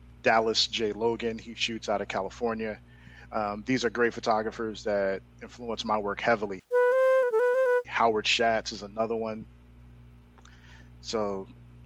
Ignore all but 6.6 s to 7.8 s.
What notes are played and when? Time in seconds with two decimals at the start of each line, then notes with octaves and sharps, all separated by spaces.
6.72 B4
6.92 C5
7.23 B4
7.32 A4
7.39 B4
7.54 C5
7.66 B4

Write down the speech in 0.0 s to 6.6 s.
Dallas J. Logan. He shoots out of California. Um, these are great photographers that influence my work heavily.